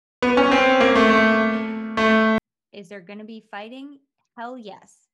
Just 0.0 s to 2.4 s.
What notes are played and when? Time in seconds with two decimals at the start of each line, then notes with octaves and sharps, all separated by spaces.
0.22 B3
0.37 C#4
0.51 C4
0.81 A#3
0.95 A3
1.10 A3
1.97 A3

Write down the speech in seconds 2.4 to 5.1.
is there going to be fighting? Hell yes.